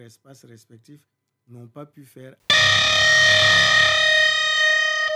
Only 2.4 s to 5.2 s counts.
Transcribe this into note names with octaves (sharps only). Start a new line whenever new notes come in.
D5 D#5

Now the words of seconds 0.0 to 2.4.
espace respectif n'ont pas pu faire